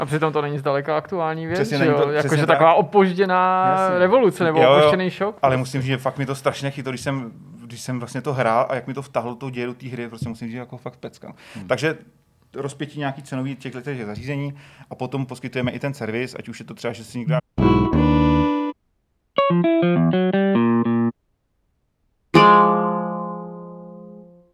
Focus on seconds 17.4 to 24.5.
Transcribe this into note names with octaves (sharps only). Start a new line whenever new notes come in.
B1 G#2 E4 F#4
D#2 D4 B4
C#5
F3
E4
F3
E2
F#3
G3
A#2
A#2
F3 G#3 D5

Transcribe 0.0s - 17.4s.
A přitom to není zdaleka aktuální věc, Přesně že jo? to- přesně Jakože tak. taková opožděná Jasně. revoluce nebo Jo, jo. opožděný šok. Ale musím říct, že fakt mi to strašně chytlo, když jsem, když jsem vlastně to hrál a jak mi to vtahlo to děje do té hry, prostě musím říct, že jako fakt pecka. Hmm. Takže rozpětí nějaký cenový těch těch zařízení a potom poskytujeme i ten servis, ať už je to třeba, že si někdo dá